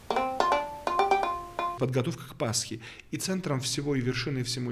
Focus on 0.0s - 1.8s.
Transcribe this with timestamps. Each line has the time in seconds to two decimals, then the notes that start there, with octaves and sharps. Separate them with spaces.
0.10 A#3
0.16 C4
0.40 F4
0.52 D4
0.87 F4
0.99 G4
1.11 G4
1.23 F4
1.59 F4